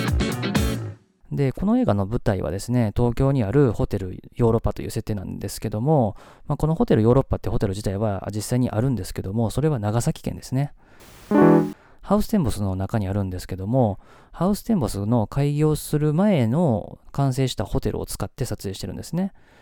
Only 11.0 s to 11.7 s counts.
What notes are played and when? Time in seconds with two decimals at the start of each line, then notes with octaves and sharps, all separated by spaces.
11.31 G#3
11.34 D4
11.38 F#4
11.41 E3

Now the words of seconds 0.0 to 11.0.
で、この映画の舞台はですね、東京にあるホテルヨーロッパという設定なんですけども、まあ、このホテルヨーロッパってホテル自体は実際にあるんですけども、それは長崎県ですね。